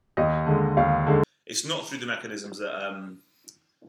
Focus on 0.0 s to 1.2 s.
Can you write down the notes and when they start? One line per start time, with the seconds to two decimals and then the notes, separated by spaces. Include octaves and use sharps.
0.17 D#2 D#5
0.47 D3 G#3
0.77 D#2 F5
1.07 D3 G#3